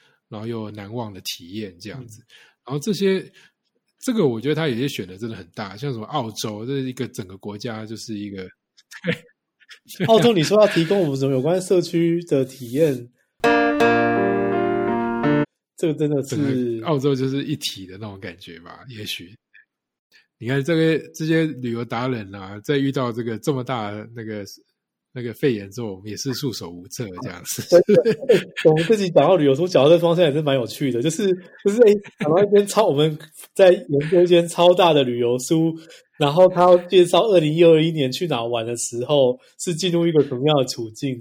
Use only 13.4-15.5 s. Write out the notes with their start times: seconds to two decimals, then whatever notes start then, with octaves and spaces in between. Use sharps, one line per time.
13.44 A#3 D4
13.80 A#2 A#3
14.16 G3
14.52 F4
14.88 A#3
15.23 D3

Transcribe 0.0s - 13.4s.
然后又难忘的体验这样子。然后这些这个我觉得他有些选的真的很大，像什么澳洲，这是一个整个国家就是一个。澳洲，你说要提供我们什么有关社区的体验？